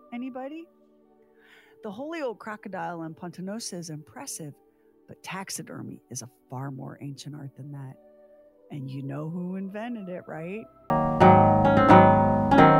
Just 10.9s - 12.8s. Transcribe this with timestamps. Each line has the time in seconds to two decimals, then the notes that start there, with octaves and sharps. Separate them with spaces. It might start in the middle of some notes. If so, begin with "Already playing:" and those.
Already playing: D#3 F#3 A#3
11.20 G#2 D#3 F#3
11.65 C#4
11.77 C4
11.89 G#2 D#3 F#3 B3
12.51 C#4
12.58 D#3 F#3 C4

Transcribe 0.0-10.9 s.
Anybody? The holy old crocodile in Ponte Nossa is impressive, But taxidermy is a far more ancient art than that. And you know who invented it, right?